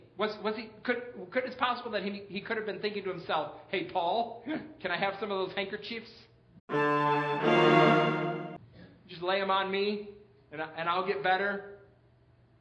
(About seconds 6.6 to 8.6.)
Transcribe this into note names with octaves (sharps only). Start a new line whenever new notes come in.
D3 A5
D#3 F3 F#3 A#3 F5